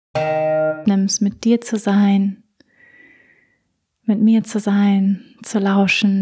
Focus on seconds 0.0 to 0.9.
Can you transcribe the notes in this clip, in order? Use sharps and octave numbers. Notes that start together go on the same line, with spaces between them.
D#3